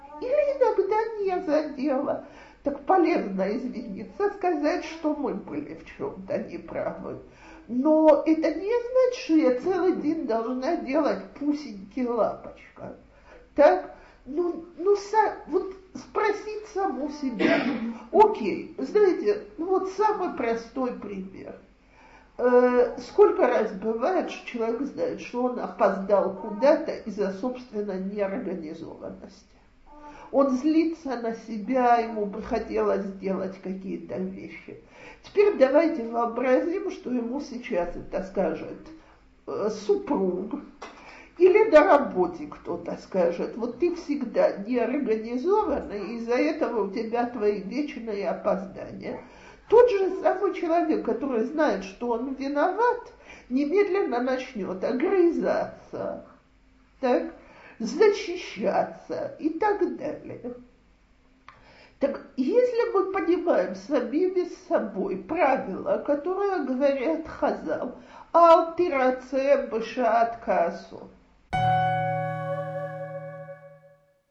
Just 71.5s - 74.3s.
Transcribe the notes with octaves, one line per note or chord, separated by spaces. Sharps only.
A#2 D#3 C#5 F#5